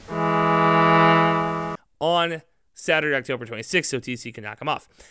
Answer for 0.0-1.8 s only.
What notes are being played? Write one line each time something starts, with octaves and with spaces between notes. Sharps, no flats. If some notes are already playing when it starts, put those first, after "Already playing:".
E3 G#3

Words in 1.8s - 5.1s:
on Saturday, October 26th, so TC can knock them off.